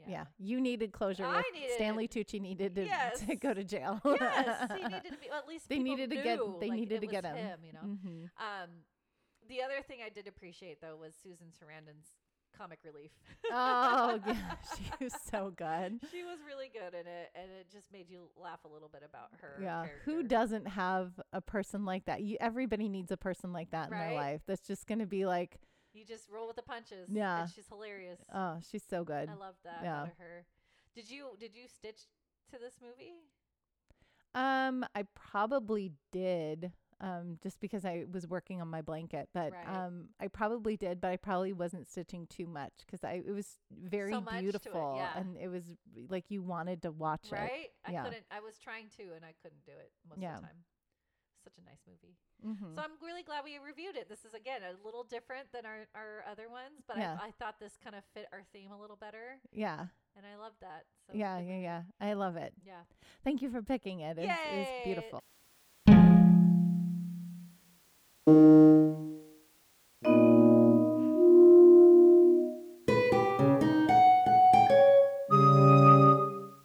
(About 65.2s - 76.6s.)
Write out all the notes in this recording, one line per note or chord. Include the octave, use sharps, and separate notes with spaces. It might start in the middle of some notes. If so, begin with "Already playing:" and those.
F3 G#3
D#3
A#2 B3 D#4 D#5
F4
B4
G4
C#3
D#4
F#5
F#5
G5
C#5
C#3 G3 D#6